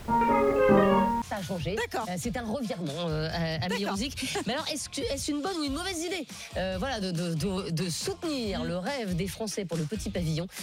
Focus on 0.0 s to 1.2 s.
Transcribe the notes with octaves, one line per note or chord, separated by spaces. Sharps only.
A#3
A#4
C#4 G#4
G#4
C5
G3
D#5
C#5
A#3